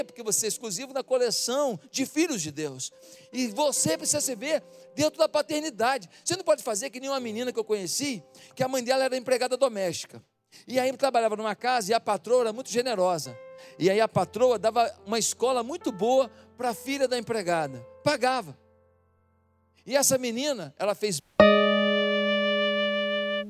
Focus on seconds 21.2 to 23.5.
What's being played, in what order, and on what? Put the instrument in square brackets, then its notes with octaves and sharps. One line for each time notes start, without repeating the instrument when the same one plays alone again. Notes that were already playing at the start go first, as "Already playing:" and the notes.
[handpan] G#3 [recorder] D5 [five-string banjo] D#5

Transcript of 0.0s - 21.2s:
Porque você é exclusivo na coleção de filhos de Deus. E você precisa se ver dentro da paternidade. Você não pode fazer que nem uma menina que eu conheci, que a mãe dela era empregada doméstica. E aí trabalhava numa casa e a patroa era muito generosa. E aí a patroa dava uma escola muito boa para a filha da empregada. Pagava. E essa menina, ela fez